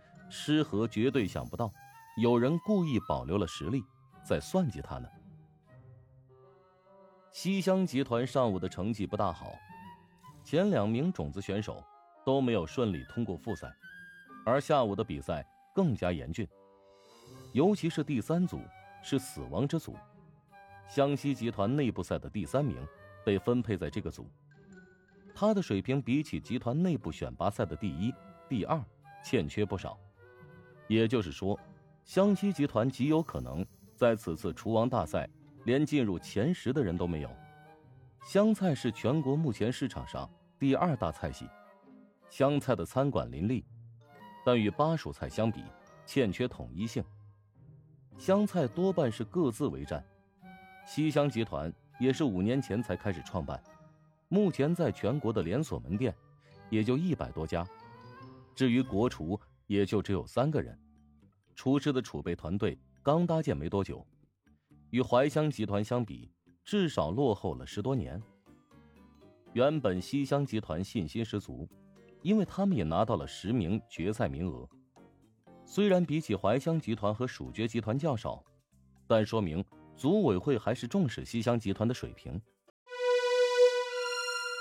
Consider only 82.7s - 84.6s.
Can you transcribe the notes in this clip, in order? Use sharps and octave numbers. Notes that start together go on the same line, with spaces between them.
B4
F6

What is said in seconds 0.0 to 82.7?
诗和绝对想不到，有人故意保留了实力，在算计他呢。西乡集团上午的成绩不大好。前两名种子选手都没有顺利通过复赛，而下午的比赛更加严峻，尤其是第三组是死亡之组，湘西集团内部赛的第三名被分配在这个组，他的水平比起集团内部选拔赛的第一、第二欠缺不少，也就是说，湘西集团极有可能在此次厨王大赛连进入前十的人都没有。湘菜是全国目前市场上第二大菜系，湘菜的餐馆林立，但与巴蜀菜相比，欠缺统一性。湘菜多半是各自为战，西湘集团也是五年前才开始创办，目前在全国的连锁门店也就一百多家，至于国厨也就只有三个人，厨师的储备团队刚搭建没多久，与怀香集团相比。至少落后了十多年。原本西乡集团信心十足，因为他们也拿到了十名决赛名额。虽然比起怀乡集团和蜀爵集团较少，但说明组委会还是重视西乡集团的水平。